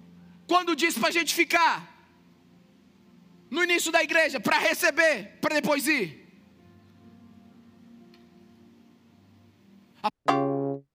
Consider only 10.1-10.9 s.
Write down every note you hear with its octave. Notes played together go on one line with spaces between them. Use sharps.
C#3 C#4 F4 G4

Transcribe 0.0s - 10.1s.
quando disse para a gente ficar no início da igreja para receber, para depois ir? A